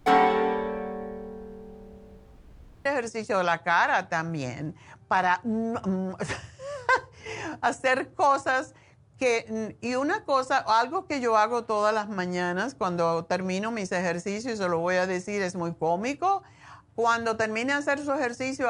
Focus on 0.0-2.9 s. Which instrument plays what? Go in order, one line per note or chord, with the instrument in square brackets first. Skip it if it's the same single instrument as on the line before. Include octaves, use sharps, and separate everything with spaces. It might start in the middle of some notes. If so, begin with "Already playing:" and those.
[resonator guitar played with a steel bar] G3 A#3 C#4 G4 A4 F#5